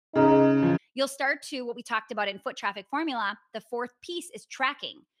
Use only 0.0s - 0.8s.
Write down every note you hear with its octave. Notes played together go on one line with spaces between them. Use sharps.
C#3 D#4
F3